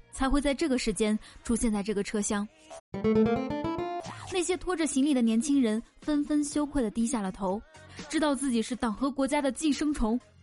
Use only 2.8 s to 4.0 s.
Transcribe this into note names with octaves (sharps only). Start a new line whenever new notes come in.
G3
A3
A3
A#3
C4
D4
E4
F4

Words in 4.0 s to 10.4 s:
那些拖着行李的年轻人纷纷羞愧地低下了头，知道自己是党和国家的寄生虫，